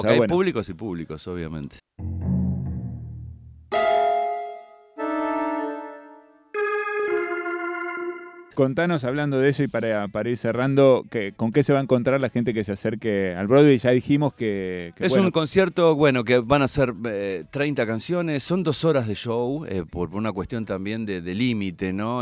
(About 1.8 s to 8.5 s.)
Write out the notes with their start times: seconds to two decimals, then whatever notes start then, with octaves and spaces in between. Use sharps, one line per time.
1.99 F1
2.21 E2 C3 F#3
2.66 D#1
3.72 G#4 E5 F5
4.98 D4 D#4 A4 E5 A5
6.54 G#4
7.08 F4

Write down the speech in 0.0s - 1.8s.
Porque hay Bueno. públicos y públicos, obviamente.